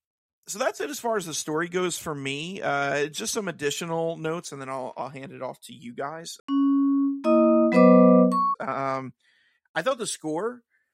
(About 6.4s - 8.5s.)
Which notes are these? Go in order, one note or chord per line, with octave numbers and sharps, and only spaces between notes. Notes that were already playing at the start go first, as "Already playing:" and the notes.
C#4
A#3 E4 D#5 D#6
F#3 B3 B4 C5 D#5 D6
C#6